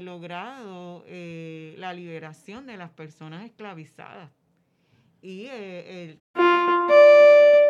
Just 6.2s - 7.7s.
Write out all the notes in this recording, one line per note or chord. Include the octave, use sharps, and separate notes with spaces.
F4
D5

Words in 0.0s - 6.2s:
logrado la liberación de las personas esclavizadas y el